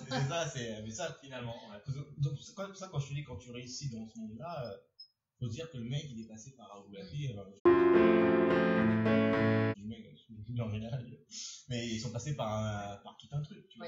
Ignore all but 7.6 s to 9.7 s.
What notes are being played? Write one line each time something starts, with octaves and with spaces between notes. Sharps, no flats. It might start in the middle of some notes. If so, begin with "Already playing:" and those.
F#2 F4
F3 A3 C4
F#2
F3 A3 C4
A2
A3 C#4
A2